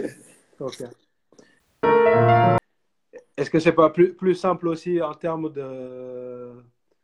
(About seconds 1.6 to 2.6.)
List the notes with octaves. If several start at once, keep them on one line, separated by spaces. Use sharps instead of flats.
A3 A#4
E5
A#2
F5
F#3